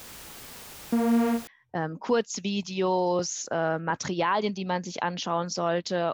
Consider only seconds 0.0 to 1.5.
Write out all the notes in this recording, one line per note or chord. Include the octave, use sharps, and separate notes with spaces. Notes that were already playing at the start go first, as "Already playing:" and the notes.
A#3